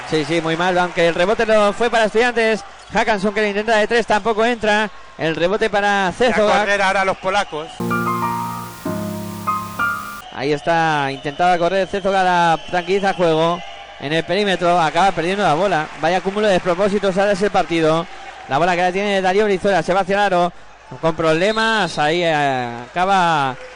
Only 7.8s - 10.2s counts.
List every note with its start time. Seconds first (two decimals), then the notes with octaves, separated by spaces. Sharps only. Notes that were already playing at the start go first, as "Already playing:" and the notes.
Already playing: A#2 F3
7.90 D6 F6
8.06 C6 D#6
8.22 A#5 D6
8.85 G#2 F3
9.47 C6 D#6
9.79 D6 F6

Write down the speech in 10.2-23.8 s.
Ahí está, intentaba correr Cezoga, la tranquiliza el juego. En el perímetro, acaba perdiendo la bola. Vaya cúmulo de despropósitos ahora ese partido. La bola que la tiene Darío Brizuela, se va hacia el aro. Con problemas, ahí eh, acaba